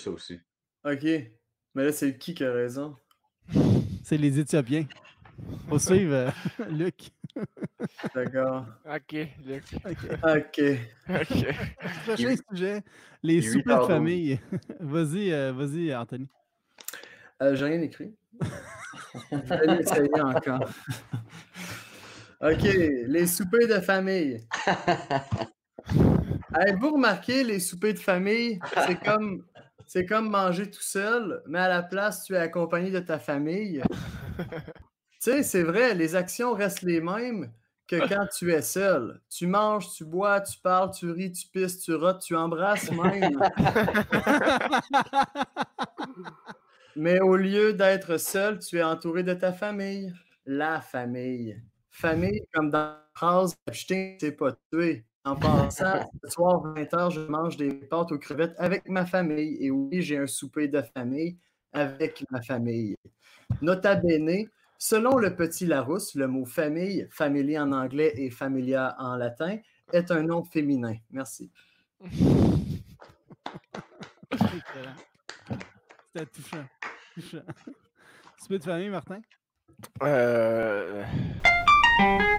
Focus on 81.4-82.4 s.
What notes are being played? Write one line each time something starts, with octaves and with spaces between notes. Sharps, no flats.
F5
D6
A#5
G3
G#4